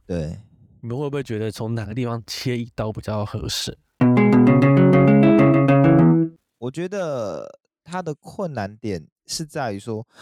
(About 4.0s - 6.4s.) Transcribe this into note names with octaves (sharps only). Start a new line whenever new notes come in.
B2
G#3
B2
C#3
C#3
F#3
C#3
G#3
E4
C#3
C#3
C#3
E3
E2